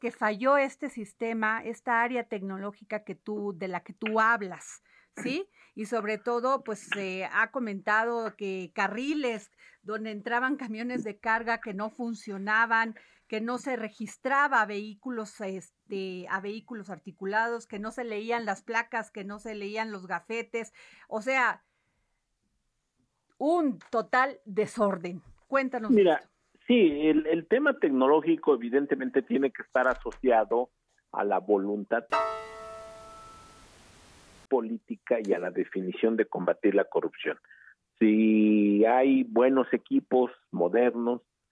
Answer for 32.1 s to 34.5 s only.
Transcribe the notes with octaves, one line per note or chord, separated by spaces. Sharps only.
A4 E5 A#5 C#6 D#6 E6